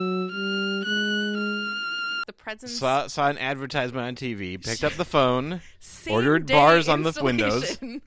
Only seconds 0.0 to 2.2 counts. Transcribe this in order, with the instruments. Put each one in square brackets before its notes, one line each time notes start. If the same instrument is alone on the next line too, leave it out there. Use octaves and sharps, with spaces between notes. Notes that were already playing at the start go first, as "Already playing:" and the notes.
Already playing: [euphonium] F#3 [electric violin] E6
[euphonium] G3 [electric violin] F6
[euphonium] G#3 [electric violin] F#6
[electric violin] F6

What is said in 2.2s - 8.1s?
the presence. Saw saw an advertisement on TV. Picked up the phone. ordered bars on the windows.